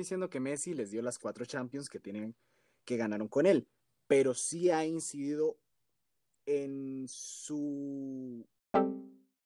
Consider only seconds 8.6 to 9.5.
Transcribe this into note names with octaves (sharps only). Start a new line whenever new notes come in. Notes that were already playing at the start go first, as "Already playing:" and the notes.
G3 G#3 C4 G4 A4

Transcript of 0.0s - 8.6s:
diciendo que Messi les dio las cuatro Champions que tienen, que ganaron con él, pero sí ha incidido en su